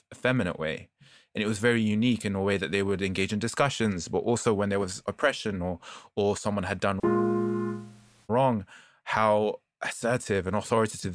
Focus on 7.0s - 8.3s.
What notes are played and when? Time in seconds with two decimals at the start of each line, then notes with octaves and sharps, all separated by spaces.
7.03 A#2 G#3 F4